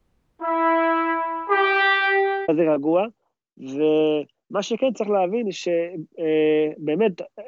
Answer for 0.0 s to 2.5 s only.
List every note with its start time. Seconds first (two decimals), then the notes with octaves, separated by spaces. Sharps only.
0.42 E4
1.50 G4